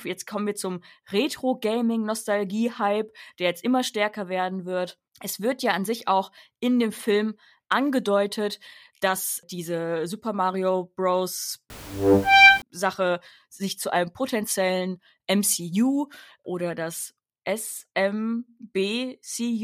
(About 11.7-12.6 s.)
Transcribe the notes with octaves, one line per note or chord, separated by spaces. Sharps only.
G2
G5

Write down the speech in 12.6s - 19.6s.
Sache sich zu einem potenziellen MCU oder das SMBCU